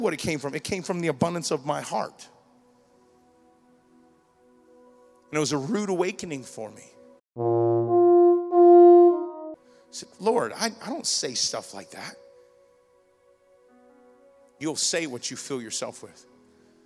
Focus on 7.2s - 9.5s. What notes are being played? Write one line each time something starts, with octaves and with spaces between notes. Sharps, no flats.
A#2
F4
F4
D#4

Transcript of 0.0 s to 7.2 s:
what it came from. It came from the abundance of my heart. And it was a rude awakening for me